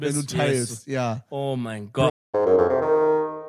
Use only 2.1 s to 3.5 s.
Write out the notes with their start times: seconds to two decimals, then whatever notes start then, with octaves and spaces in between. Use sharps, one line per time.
2.34 G#2
2.46 F#2
2.58 F2
2.70 C3
2.81 D#3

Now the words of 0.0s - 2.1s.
wenn bist. du teilst, ja. Oh mein Gott.